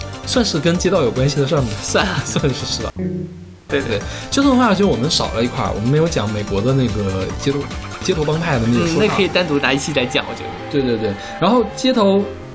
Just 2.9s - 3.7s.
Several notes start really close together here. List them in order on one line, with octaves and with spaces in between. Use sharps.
F#2 F#3 F3 D#3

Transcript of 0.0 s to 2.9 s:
算是跟街道有关系的，算吗？算了 算是是吧？